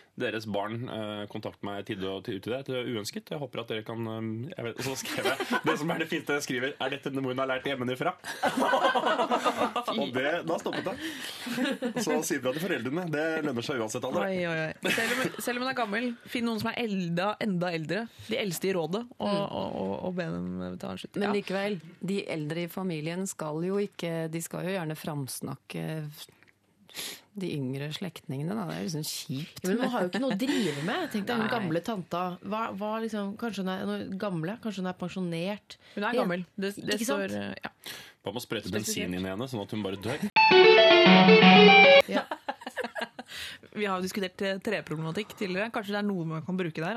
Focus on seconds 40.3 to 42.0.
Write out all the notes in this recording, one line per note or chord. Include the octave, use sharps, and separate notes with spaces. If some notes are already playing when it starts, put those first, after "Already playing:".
A5
F#4
A4
E5
F4
F#3
A4
F#3
G#4
G5
C#5